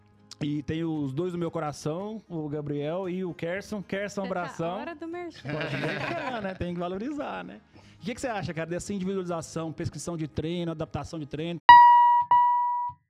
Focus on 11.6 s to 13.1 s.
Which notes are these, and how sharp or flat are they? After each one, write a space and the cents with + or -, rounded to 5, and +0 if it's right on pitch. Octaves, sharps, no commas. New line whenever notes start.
B5 -45
B5 -30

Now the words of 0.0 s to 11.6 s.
E tenho os dois do meu coração, o Gabriel e o Kerson. Kerson, um abração. Tá hora do merchan. Pode né? Tem que valorizar, né? O que, que, você acha, cara, dessa individualização, prescrição de treino, adaptação de treino?